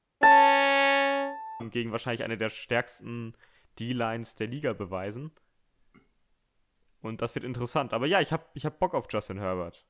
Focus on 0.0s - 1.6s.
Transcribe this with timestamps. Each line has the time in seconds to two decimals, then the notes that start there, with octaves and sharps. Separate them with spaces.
0.23 C#4 A5